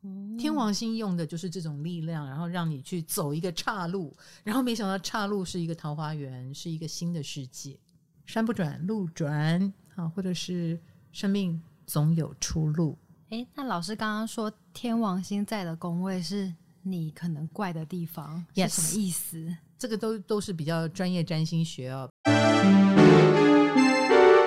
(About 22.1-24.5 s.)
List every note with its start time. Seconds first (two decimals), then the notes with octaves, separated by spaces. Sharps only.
22.25 A2 D4 E5 G5
22.62 G3
22.95 D#3 F3 G#3 D4 F#4 A4
23.33 D4 G#4
23.75 C4 A5 C7 E7
24.09 F#4 G4 A4 A#4 D5 F#5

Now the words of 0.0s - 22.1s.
天王星用的就是这种力量，然后让你去走一个岔路，然后没想到岔路是一个桃花源，是一个新的世界。山不转路转啊，或者是生命总有出路。诶，那老师刚刚说天王星在的宫位是你可能怪的地方，Yes. 是什么意思？这个都都是比较专业占星学哦。